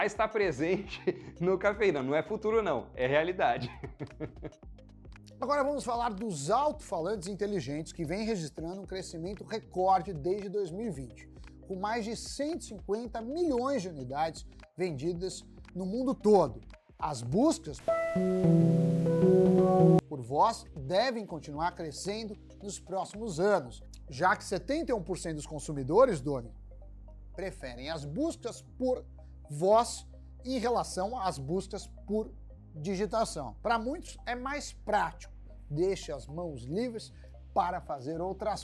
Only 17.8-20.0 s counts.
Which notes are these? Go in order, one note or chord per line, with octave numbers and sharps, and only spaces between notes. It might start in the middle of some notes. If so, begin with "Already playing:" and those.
E5
F#3
E3
C3
B4
F#3
F#3
F#4
E3